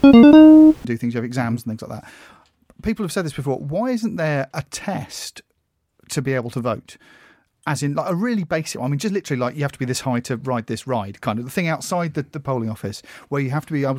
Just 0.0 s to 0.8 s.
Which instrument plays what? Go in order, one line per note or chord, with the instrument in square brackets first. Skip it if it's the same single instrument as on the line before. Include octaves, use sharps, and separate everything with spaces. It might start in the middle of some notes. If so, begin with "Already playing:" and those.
[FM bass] C#4
A#3
D4
D#4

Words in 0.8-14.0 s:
do things. You have exams and things like that. People have said this before. Why isn't there a test to be able to vote? As in, like a really basic one. I mean, just literally, like you have to be this high to ride this ride, kind of the thing outside the, the polling office, where you have to be able